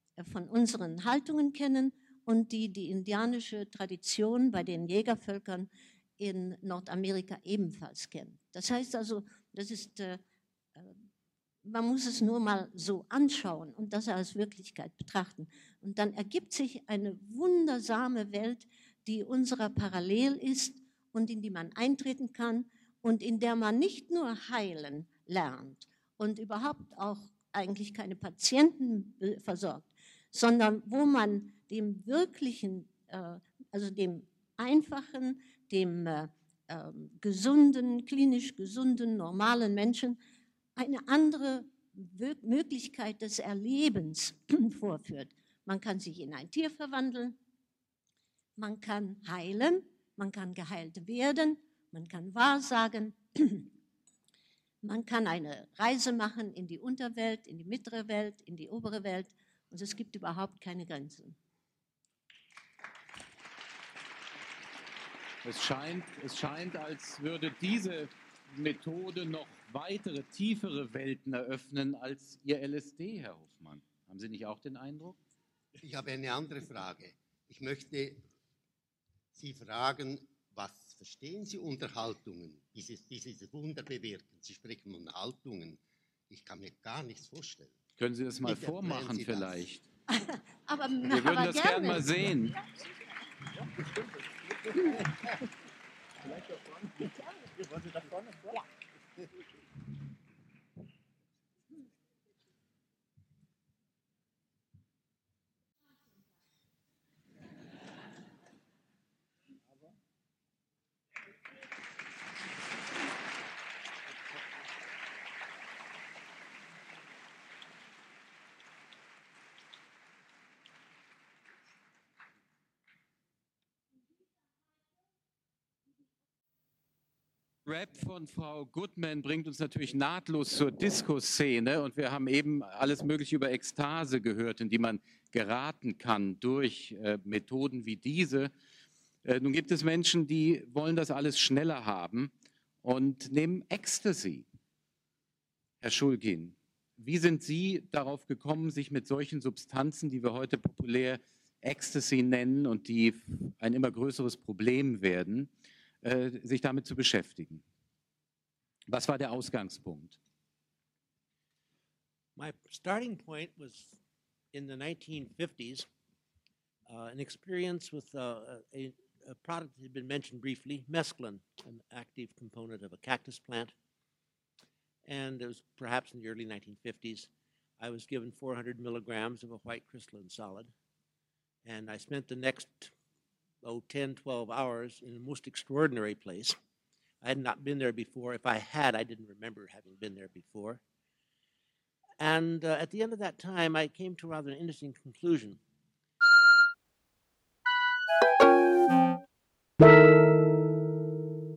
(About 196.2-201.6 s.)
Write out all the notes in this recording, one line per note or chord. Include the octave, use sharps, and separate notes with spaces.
F6
B5 F#6
E5 G#5
B4 G5
C#4 F4 A#4 C#5
F3 C4
D#3 E4 A4 A#4 E5